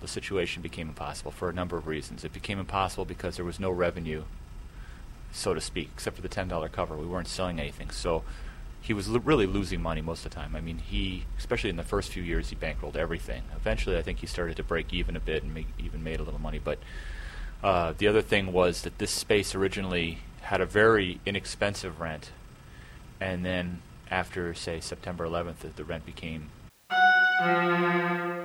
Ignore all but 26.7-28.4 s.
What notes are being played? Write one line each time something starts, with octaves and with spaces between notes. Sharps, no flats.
F#5
F3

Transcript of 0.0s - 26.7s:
The situation became impossible for a number of reasons. It became impossible because there was no revenue, so to speak, except for the ten dollar cover. We weren't selling anything, so he was l- really losing money most of the time. I mean, he, especially in the first few years, he bankrolled everything. Eventually, I think he started to break even a bit and make, even made a little money, but. Uh, the other thing was that this space originally had a very inexpensive rent, and then after say September 11th, the, the rent became